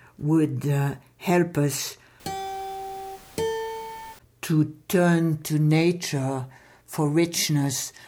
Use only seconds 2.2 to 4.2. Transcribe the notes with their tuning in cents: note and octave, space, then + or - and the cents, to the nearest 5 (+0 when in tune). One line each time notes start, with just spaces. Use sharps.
G4 -20
A4 +30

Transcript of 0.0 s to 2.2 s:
would uh, help us